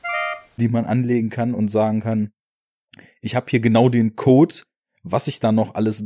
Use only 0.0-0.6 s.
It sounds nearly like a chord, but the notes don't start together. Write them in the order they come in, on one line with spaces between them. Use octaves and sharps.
F5 D6 D#5